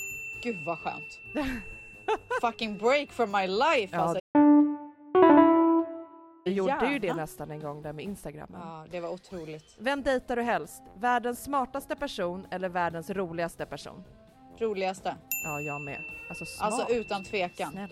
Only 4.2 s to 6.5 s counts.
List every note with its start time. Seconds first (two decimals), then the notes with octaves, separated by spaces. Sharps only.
4.35 D4
5.15 F#4
5.22 E4
5.29 D4
5.37 E4